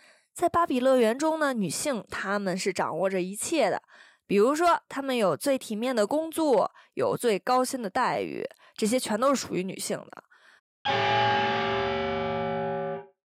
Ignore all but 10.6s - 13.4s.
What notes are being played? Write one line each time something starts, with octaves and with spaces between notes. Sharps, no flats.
G4 C#5 G#5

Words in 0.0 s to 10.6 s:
在芭比乐园中呢，女性她们是掌握着一切的，比如说她们有最体面的工作，有最高薪的待遇，这些全都是属于女性的。